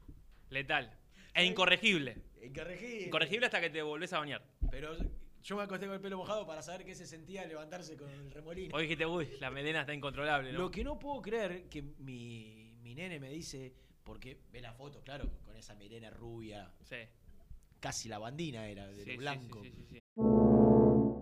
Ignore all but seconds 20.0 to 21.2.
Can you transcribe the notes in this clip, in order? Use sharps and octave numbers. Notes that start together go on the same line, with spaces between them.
C#2 B2 A3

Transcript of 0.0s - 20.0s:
Letal. E incorregible. Incorregible. Incorregible hasta que te volvés a bañar. Pero yo me acosté con el pelo mojado para saber qué se sentía levantarse con el remolino. Hoy dijiste, uy, la melena está incontrolable, ¿no? Lo que no puedo creer que mi, mi nene me dice, porque ve la foto, claro, con esa melena rubia, Sí. casi la bandina era, de Sí, lo blanco, sí, sí.